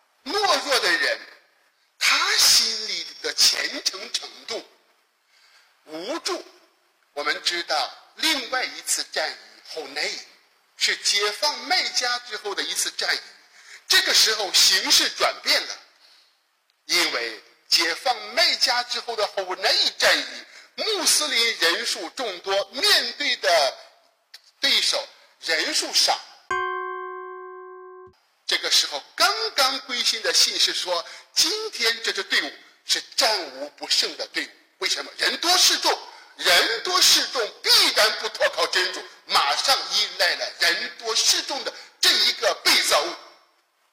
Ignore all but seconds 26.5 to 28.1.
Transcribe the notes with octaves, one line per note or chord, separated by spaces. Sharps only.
F#4 C6 C#6 G6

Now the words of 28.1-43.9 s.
这个时候刚刚归心的信是说，今天这支队伍是战无不胜的队伍。为什么？人多势众，人多势众，必然不脱靠真主，马上依赖了人多势众的这一个被造物。